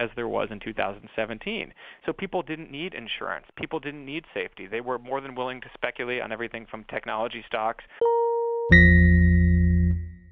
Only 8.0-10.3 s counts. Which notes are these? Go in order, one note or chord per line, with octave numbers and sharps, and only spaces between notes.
A#4 A#5
G#1 E2 F3 A#6 B6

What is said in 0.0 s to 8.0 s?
as there was in 2017. 2017. So people didn't need insurance. People didn't need safety. They were more than willing to speculate on everything from technology stocks